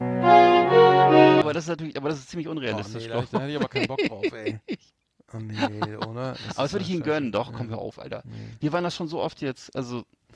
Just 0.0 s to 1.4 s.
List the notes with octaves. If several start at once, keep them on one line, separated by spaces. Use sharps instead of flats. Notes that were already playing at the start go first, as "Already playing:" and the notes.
Already playing: B2 F#3
F4 G#4
C#3 F#3 F#4 A#4
D#4 F#4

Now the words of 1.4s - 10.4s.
aber das ist natürlich, aber das ist ziemlich oh, unrealistisch, nee, da, da hätte ich aber keinen Bock drauf, ey. Oh nee, oder? Aber das würde ich Ihnen gönnen, doch, komm, hör auf, Alter. Wir waren das schon so oft jetzt, also,